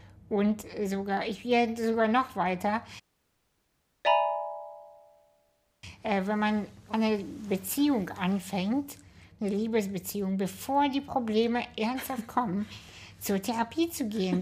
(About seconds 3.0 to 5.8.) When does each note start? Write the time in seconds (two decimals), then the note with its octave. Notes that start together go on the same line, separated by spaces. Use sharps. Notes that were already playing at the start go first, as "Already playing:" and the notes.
4.05 D5 E5 G#5 A#5 B5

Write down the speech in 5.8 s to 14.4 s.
äh, wenn man eine Beziehung anfängt, eine Liebesbeziehung, bevor die Probleme ernsthaft kommen, zur Therapie zu gehen.